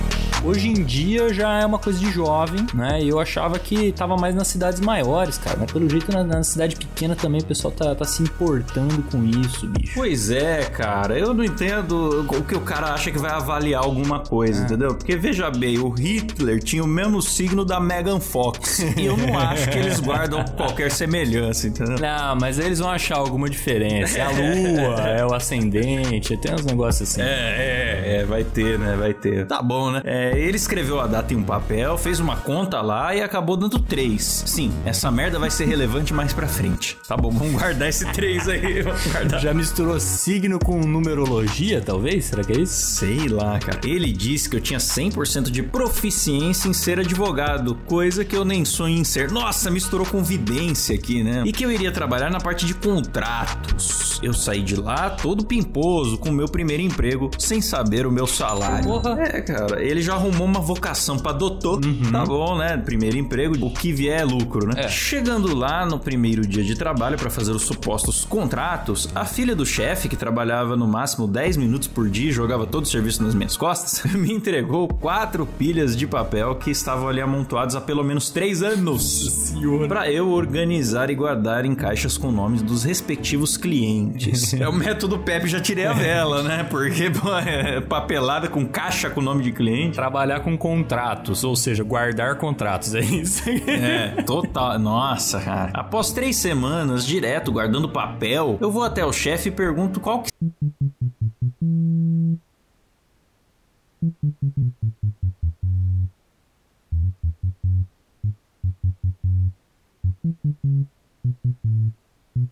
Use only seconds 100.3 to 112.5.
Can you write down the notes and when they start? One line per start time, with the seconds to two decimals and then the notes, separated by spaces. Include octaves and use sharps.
100.41 E3
100.62 D3
100.81 C#3
101.01 B2
101.21 A2
101.42 B2
101.61 E3
104.02 E3
104.23 D3
104.42 C#3
104.57 C#3
104.62 B2
104.82 A2
105.03 G#2
105.23 F#2
105.43 E2
105.63 F#2
106.92 E2
107.03 F#2
107.23 E2
107.43 F#2
107.64 F#2
108.24 G#2
108.64 F#2
108.84 F#2
109.04 F#2
109.24 F#2
110.04 F#2
110.24 E3
110.44 D3
110.64 C#3
111.24 B2
111.44 B2
111.64 A2
112.36 B2